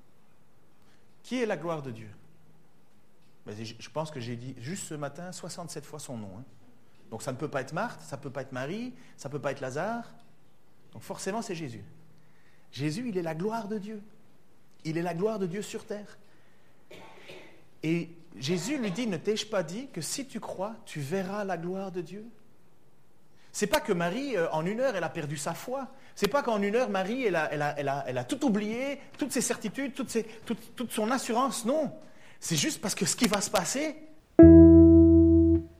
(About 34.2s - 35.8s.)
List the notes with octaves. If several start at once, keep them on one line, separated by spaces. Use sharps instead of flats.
E2 E4